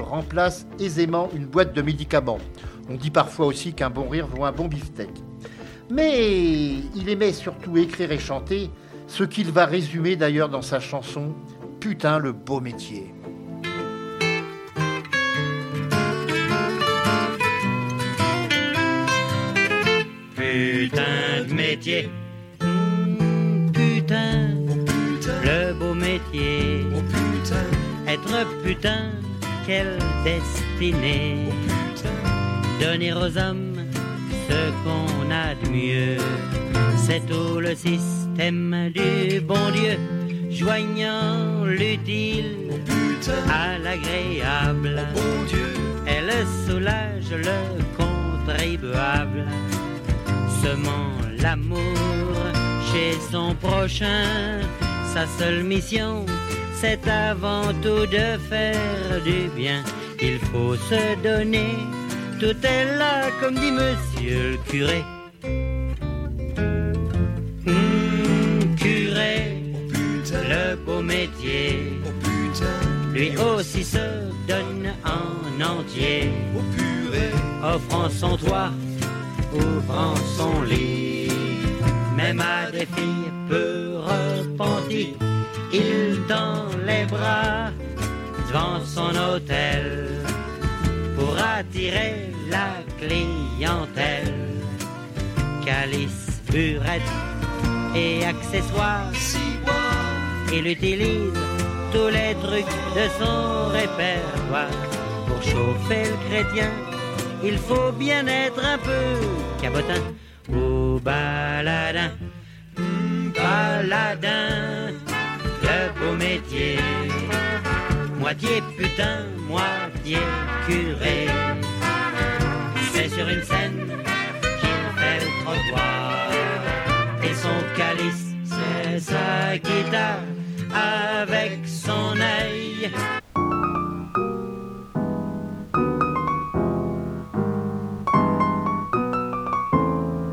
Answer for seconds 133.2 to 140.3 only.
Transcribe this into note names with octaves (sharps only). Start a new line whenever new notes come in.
F2 D3 F3 G#3 C#6
E6
D#6
D6
B2 G3 A#3 D#6
G2 E3 G#3 B3
D#2 D3 F#3 B3 D#6
D#6
C6
C#6
E2 C3 F3 G#3
G#2 D#3 G3
C#6
G2 E3 G#3 B3 C6
C6
C#6
B2 F#3 B3 D#6
E6
D6
D6
C#6
E2 C#3 E3 A3 C4 C6